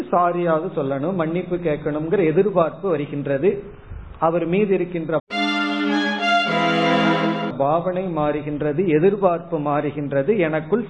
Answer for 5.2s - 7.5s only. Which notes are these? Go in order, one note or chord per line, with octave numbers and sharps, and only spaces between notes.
G#3 D4 F5
G#5
F5
E3 G#3 C4 E4 F5